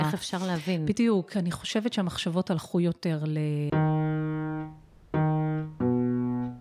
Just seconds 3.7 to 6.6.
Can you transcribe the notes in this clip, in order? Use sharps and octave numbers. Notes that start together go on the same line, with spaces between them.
D#3
D#3
B2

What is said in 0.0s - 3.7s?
איך אפשר להבין? בדיוק, אני חושבת שהמחשבות הלכו יותר ל...